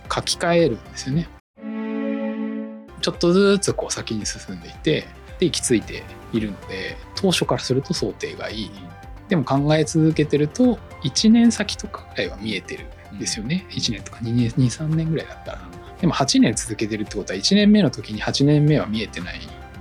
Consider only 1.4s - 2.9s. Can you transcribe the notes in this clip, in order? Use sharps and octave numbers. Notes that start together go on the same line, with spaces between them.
A3 C#4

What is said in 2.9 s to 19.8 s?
ちょっとずつこう先に進んでいてで行き着いているので当初からすると想定がいい。でも考え続けてると1年先とかぐらいは見えてるんですよね。1年とか23年ぐらいだったら。でも8年続けてるってことは1年目の時に8年目は見えてないで